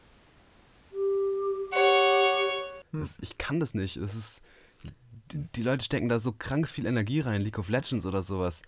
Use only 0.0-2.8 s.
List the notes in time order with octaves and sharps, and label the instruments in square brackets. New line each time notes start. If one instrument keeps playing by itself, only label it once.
[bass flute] G4
[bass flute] G4 [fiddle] C#5 [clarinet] F#5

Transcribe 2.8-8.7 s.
Hm. Das, ich kann das nicht. Das ist, die, die Leute stecken da so krank viel Energie rein, League of Legends oder sowas,